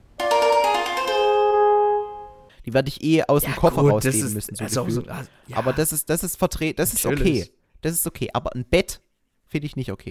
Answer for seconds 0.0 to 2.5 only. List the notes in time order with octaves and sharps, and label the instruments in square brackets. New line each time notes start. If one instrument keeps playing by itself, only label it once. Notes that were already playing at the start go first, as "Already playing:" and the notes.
[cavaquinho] F4 [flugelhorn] D5
[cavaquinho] A#4
A#4
A#4
G#4
F4
F4
C5
[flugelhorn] G#4 [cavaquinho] C5
[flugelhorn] G#4